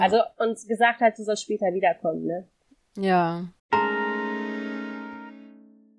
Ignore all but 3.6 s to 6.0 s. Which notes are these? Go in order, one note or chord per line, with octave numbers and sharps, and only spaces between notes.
G#3 A3 C#4 D#4 A#4 A5 A#5 C6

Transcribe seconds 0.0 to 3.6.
Also uns gesagt halt, du sollst später wiederkommen, ne? Ja,